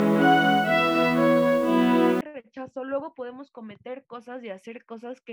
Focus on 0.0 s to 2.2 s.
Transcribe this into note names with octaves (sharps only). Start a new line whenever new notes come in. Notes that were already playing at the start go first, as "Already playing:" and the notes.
Already playing: E3 G#3 C#4
F#5
E3 B3 E5
C#5
F#3 B3 E4